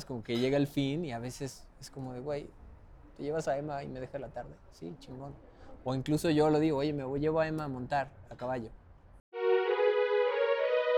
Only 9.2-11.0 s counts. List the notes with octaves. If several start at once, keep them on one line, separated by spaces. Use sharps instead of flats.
F#4 A#4
G#4 B4
G#4 B4
A#4 C#5
B4 D#5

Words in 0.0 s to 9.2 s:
Como que llega el fin y a veces es como de, güey, te llevas a Emma y me dejas la tarde, sí, chingón. O incluso yo lo digo, oye, me voy, llevo a Emma a montar a caballo.